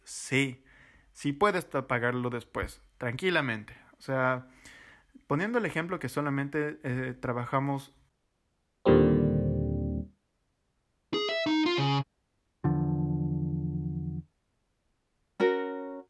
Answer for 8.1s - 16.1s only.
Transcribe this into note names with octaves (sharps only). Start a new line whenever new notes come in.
D#2 A#2 D3 G3 C4
G#4
E5
D#4
F4
C#3
E2 D3 F3
C#4 F#4 A#4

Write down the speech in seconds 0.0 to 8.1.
Sí, sí puedes pagarlo después, tranquilamente. O sea, poniendo el ejemplo que solamente eh, trabajamos,